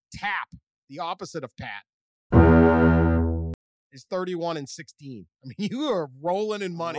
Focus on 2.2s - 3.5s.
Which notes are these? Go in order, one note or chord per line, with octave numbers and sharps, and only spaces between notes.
E2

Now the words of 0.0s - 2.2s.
Tap, the opposite of Pat,